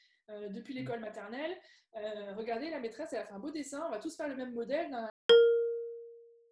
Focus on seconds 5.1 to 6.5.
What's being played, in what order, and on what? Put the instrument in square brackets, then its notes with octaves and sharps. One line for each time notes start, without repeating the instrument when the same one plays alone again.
[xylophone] A#4